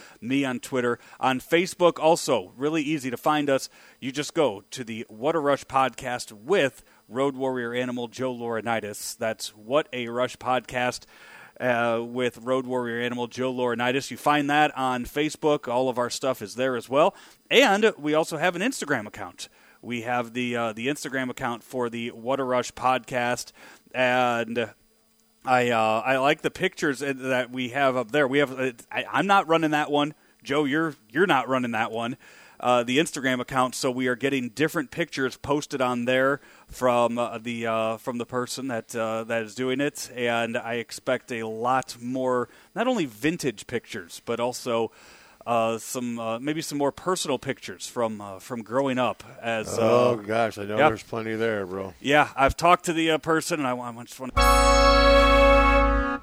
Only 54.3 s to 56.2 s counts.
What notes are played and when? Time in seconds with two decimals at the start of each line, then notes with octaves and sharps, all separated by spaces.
54.37 G#1 B3 C#4 C#5 C#6 E6